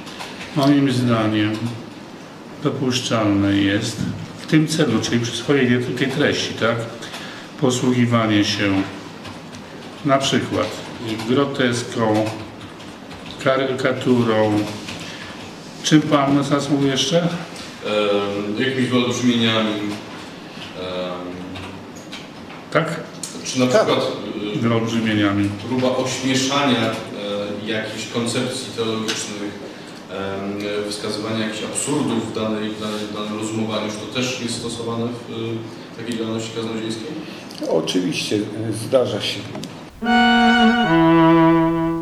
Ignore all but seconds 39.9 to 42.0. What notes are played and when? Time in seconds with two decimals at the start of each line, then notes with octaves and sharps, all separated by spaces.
40.04 A#3 F#5
40.88 E3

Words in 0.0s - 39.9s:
Moim zdaniem dopuszczalne jest w tym celu, czyli przyswojenie tej treści, tak? Posługiwanie się na przykład groteską, karykaturą. Czym Pan nas mówił jeszcze? E, jakimiś wyolbrzymieniami, Tak? czy na Tak. przykład Wyolbrzymieniami. próba ośmieszania e, jakichś koncepcji teologicznych, e, wskazywania jakichś absurdów w, danej, w, danej, w danym rozumowaniu, czy to też jest stosowane w e, takiej działalności kaznodziejskiej? Oczywiście y, zdarza się.